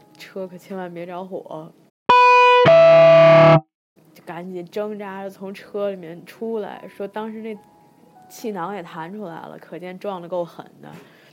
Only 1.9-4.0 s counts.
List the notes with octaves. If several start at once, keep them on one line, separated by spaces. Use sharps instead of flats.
B4
D#3 E5